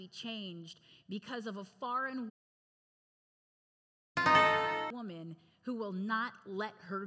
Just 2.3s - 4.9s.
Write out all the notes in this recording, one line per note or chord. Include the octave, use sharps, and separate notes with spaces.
F4
D#4
A4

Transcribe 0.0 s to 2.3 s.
be changed because of a foreign